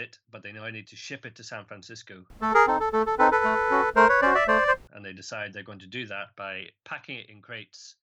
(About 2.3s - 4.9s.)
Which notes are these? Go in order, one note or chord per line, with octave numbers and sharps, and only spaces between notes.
A3 A4
G#4 A#4
C4 D#4 A4
A4
A3 A4
A4
C4 D#4 A4 B4
A4 B4
A3
C#4 F#4
A3 A#4 C5
B4 C#5
C#4 F#4 C5 D5
D5 E5
A3 C5 D5
C5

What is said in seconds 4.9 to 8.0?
and they decide they're going to do that by packing it in crates